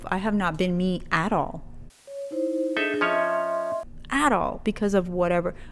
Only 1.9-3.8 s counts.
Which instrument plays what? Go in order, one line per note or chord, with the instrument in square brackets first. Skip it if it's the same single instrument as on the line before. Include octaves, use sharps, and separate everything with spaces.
[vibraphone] C#5
D#4 E4 C5
[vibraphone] D4 G#4 [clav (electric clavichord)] D#4 A4 E5
[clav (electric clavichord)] F3 C#4 C#5 [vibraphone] D#5 E5 C6